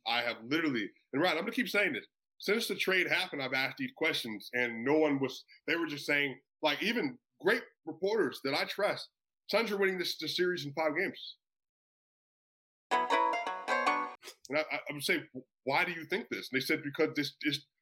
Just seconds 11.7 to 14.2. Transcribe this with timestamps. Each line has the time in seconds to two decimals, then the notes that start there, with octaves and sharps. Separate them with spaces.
12.91 F#3 B3 E4
13.10 E4 B4 C#5 A#5
13.33 F5
13.47 F#3
13.68 B2 B3 C5 C#5
13.86 F#3 B3 D4 C#6